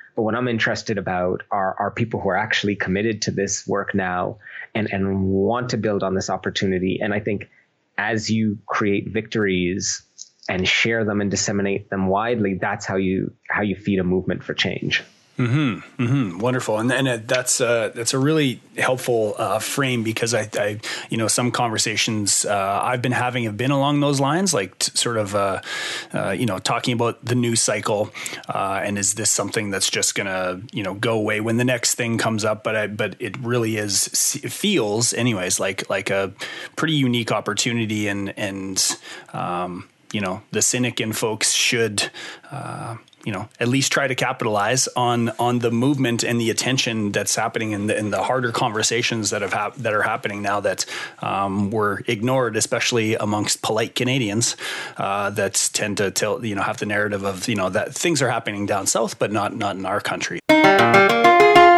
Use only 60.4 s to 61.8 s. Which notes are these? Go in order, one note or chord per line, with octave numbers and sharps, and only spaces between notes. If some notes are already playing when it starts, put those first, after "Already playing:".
D#4
G3
A#2
G3
A#3
F4
G#4
F4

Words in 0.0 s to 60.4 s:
But what I'm interested about are, are people who are actually committed to this work now and, and want to build on this opportunity. And I think as you create victories and share them and disseminate them widely, that's how you how you feed a movement for change. Mm-hmm, mm-hmm, wonderful, and and that's uh, that's a really helpful uh, frame because I, I, you know, some conversations uh, I've been having have been along those lines, like t- sort of, uh, uh, you know, talking about the news cycle, uh, and is this something that's just gonna, you know, go away when the next thing comes up? But I, but it really is it feels, anyways, like like a pretty unique opportunity, and and um, you know, the cynic in folks should you know at least try to capitalize on on the movement and the attention that's happening in the, in the harder conversations that have hap- that are happening now that um, were ignored, especially amongst polite Canadians uh, that tend to tell you know have the narrative of you know that things are happening down south, but not not in our country.